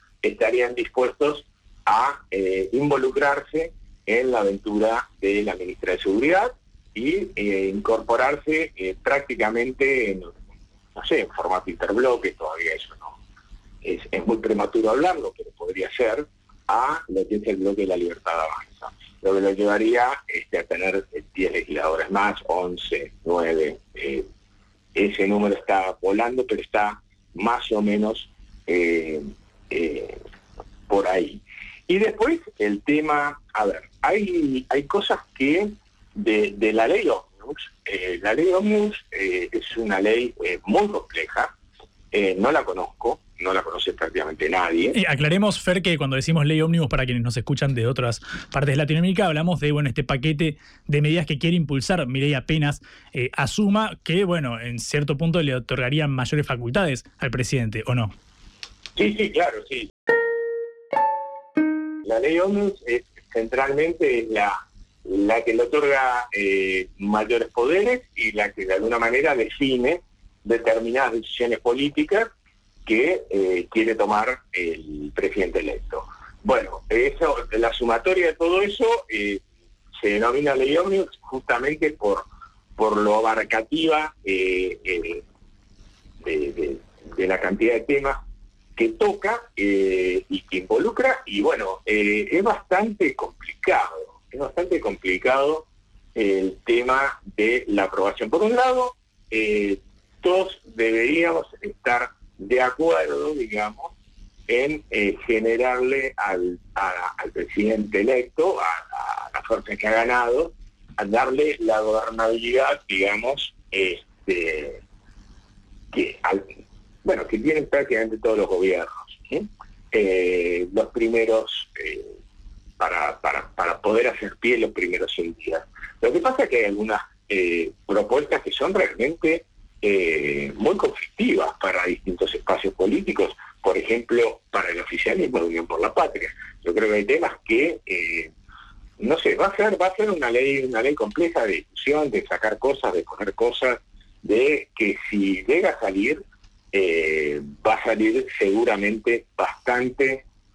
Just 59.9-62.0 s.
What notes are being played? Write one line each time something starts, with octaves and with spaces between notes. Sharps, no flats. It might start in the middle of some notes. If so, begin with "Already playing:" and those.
A#4
C#5 A5
D#4